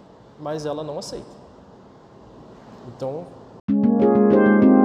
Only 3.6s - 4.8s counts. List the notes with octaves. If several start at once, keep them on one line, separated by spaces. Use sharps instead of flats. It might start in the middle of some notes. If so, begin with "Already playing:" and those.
G#3 C#4
A#3
F4 G#4 C#5
G#3
D#4 G4 C5
G#3
C4 F4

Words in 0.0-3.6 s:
mas ela não aceita. Então,